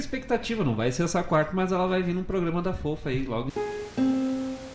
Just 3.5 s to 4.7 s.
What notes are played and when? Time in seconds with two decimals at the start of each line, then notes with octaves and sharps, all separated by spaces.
3.56 G#4
3.97 C4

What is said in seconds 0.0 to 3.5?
a expectativa, não vai ser essa quarta, mas ela vai vir num programa da Fofa aí logo